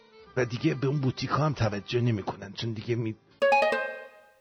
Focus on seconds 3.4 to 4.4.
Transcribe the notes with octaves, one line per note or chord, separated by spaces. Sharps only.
C#5
G#5
D#5
C5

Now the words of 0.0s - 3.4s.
و دیگه به اون بوتیک هم توجه نمی‌کنن چون دیگه می...